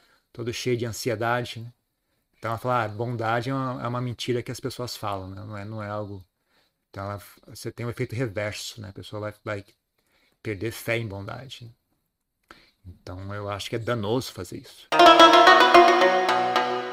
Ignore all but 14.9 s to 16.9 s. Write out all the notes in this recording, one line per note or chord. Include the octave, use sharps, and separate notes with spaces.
D#3
F4
E4
D#3 E4
F4
B3 F#4
B4
B3 F4
F#4
F#3
B2
B2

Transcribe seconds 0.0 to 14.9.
todo cheio de ansiedade. Né? Então ela fala, ah, bondade é uma, é uma, mentira que as pessoas falam, né? não, é, não é algo. Então ela, você tem um efeito reverso, né? a pessoa vai, vai perder fé em bondade. Né? Então eu acho que é danoso fazer isso.